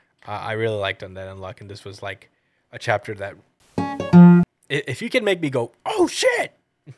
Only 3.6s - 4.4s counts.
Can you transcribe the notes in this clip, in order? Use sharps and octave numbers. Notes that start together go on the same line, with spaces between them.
C#4
C#5
F3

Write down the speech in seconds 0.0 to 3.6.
Uh, I really liked Undead Unluck, and this was like a chapter that,